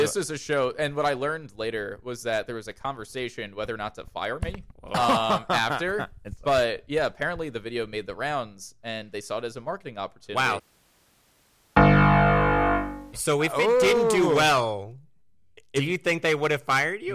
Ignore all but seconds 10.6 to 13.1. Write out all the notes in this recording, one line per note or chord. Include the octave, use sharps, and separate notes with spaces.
G1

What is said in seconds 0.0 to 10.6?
This is a show, and what I learned later was that there was a conversation whether or not to fire me um, after. But yeah, apparently the video made the rounds, and they saw it as a marketing opportunity. Wow.